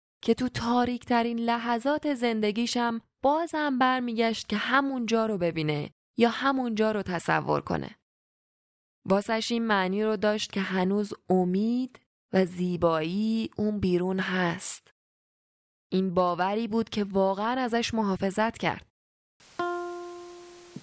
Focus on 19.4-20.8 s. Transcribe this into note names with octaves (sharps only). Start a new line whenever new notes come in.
F4